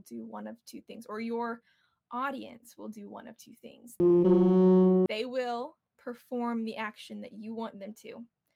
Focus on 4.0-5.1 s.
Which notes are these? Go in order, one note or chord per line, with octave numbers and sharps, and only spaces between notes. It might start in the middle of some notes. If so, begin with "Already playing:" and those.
Already playing: F3
F#3